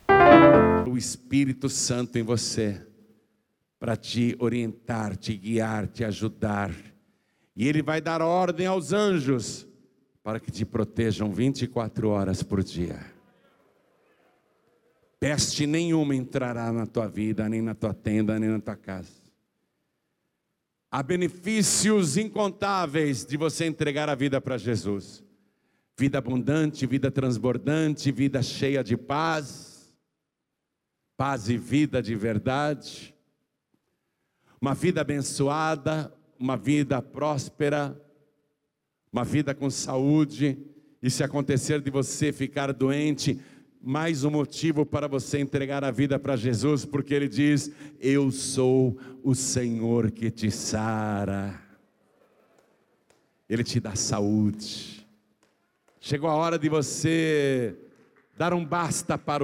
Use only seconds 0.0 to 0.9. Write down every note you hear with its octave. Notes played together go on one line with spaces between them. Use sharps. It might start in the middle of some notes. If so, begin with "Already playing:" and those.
C#2 G4
F4
D4
C#3 E3 E4
D4
F2 A3